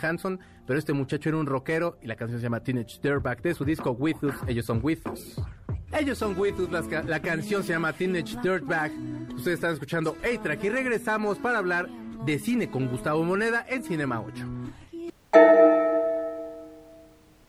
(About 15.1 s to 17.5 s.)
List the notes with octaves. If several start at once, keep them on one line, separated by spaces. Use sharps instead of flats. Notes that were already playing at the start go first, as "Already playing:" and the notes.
D#4 A#4 E5 G5 G#5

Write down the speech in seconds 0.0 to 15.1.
Hanson, pero este muchacho era un rockero y la canción se llama Teenage Dirtbag de su disco With Us, ellos son With Us. Ellos son With Us, ca- la canción se llama Teenage Dirtbag. Ustedes están escuchando A-Track y regresamos para hablar de cine con Gustavo Moneda en Cinema 8.